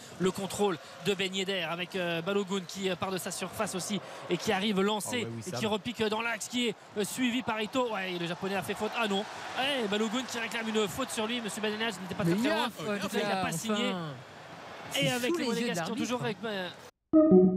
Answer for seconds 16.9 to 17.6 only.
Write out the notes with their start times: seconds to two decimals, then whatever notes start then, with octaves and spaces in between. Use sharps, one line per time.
17.13 D#4
17.31 F#3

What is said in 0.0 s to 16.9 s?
Le contrôle de Ben Yedder avec euh, Balogun qui euh, part de sa surface aussi et qui arrive lancé Oh, ouais, oui, et qui repique dans l'axe qui est euh, suivi par Ito. Ouais, le japonais a fait faute. Ah non. Ouais, Balogun qui réclame une faute sur lui. Monsieur Badenage n'était pas très très a loin. il n'a pas signé. Et avec les les Monégasques toujours avec euh,